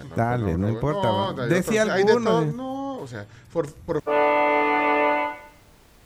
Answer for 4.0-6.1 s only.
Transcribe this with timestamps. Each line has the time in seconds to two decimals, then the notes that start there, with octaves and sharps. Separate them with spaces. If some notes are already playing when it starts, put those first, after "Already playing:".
4.08 A2 D3 B3 D4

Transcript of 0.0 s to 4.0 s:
Dale, no importa, hay Decía de alguno, eh. No, o sea, por, por